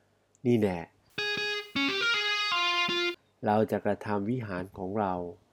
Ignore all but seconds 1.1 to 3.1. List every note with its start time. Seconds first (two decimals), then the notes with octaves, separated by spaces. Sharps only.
1.18 G#4
1.38 G#4
1.76 C#4
1.88 G4
2.01 A#4
2.14 G#4
2.52 F4
2.89 F4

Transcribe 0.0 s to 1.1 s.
นี่แน่